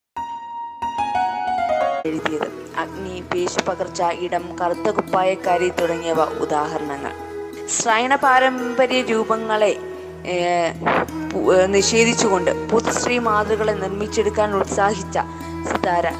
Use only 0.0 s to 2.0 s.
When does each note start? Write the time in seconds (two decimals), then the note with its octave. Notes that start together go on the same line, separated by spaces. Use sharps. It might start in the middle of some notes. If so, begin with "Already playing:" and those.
0.16 A#5
0.82 A#5
0.98 G#5
1.15 F#5
1.47 F#5
1.58 F5
1.69 D#5
1.81 C#5